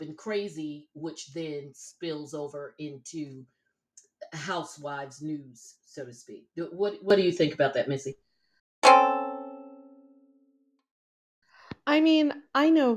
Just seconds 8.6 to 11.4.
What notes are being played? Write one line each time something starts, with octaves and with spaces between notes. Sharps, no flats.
C4 C#4 A4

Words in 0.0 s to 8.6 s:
and crazy, which then spills over into housewives news, so to speak. What What do you think about that, Missy?